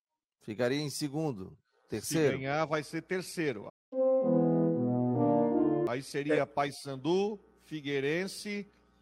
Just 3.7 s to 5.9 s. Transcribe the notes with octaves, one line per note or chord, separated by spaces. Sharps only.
C4 C5
E3 G#3 B3
B2
D#2 A#3 D4
D3 D#4 F4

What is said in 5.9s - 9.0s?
Aí seria é. Paysandu, Figueirense,